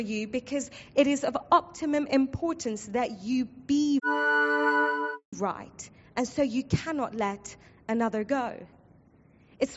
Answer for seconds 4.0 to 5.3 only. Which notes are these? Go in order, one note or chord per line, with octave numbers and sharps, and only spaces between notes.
D4 A4 B5 F#6